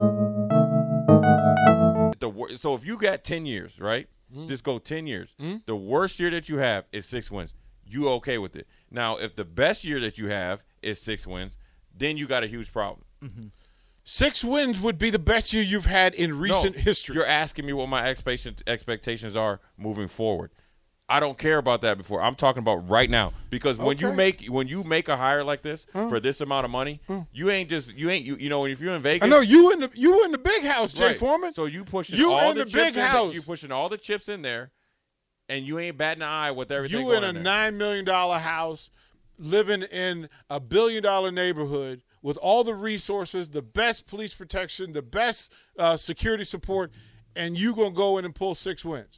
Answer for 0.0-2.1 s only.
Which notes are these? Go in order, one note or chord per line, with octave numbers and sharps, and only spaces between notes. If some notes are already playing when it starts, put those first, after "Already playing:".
Already playing: A2 G#3 D#5
C3 D#3 A3 E5
G#2 D#3 A3 D#5
F#5
E5
F#5
F#2 E3 A3 E5
A4